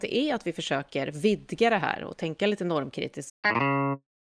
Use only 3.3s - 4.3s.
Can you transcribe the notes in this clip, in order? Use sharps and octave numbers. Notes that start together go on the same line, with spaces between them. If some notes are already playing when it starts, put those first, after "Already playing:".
G#3
A2
A#2
C#3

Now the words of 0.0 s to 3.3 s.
det är att vi försöker vidga det här och tänka lite normkritiskt